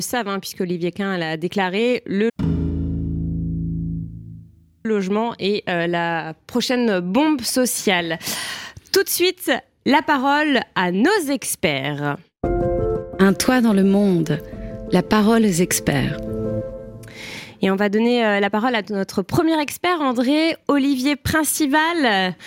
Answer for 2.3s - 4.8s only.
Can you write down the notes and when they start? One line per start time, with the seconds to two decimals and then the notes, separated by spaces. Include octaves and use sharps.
2.39 A1 E2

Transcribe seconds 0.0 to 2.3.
savent, hein, puisque Olivier Quin l'a déclaré, le